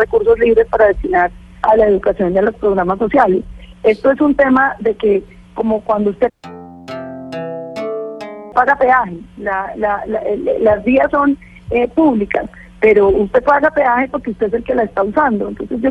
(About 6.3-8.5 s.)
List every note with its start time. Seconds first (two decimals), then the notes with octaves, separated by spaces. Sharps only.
6.44 F2
6.88 C3 F3
7.32 E3
7.76 A3 D4 A4
8.21 G#3